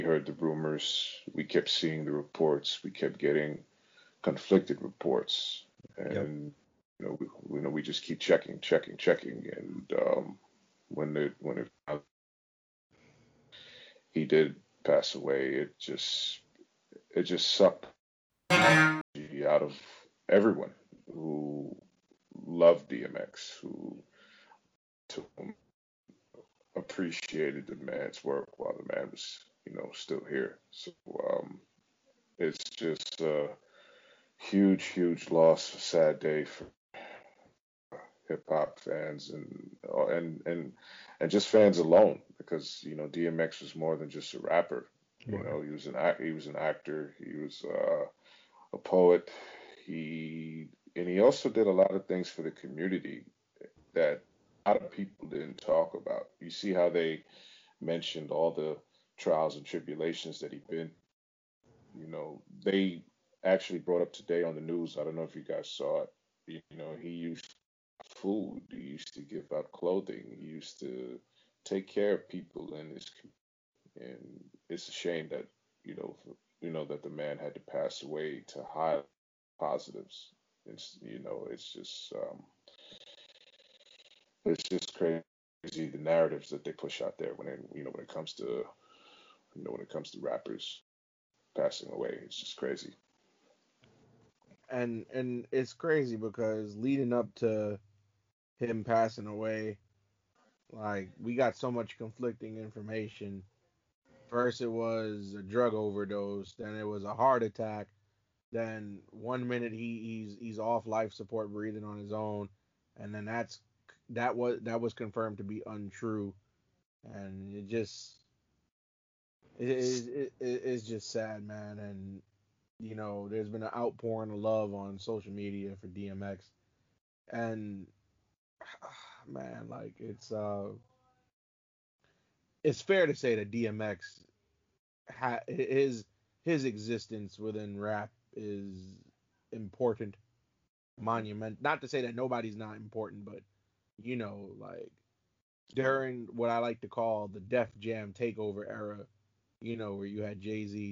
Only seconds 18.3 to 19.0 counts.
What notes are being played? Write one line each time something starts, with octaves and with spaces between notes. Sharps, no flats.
F3
G#2
A2
D#3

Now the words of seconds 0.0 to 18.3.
heard the rumors, we kept seeing the reports, we kept getting conflicted reports, and yep. you know, we, you know, we just keep checking, checking, checking, and um, when it when it he did pass away, it just it just sucked